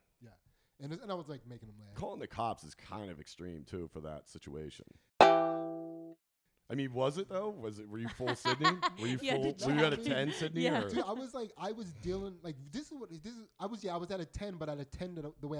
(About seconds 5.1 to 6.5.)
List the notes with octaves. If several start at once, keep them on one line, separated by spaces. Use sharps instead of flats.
E3 G4